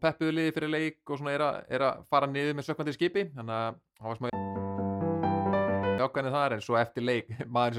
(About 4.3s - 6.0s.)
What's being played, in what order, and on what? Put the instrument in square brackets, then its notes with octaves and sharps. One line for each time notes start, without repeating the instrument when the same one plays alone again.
[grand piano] G2 A5
G2
G2
E3
G2 G5
G3
D5
G2
B4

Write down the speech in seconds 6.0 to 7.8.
jákvæðinu þar, en svo eftir leik maður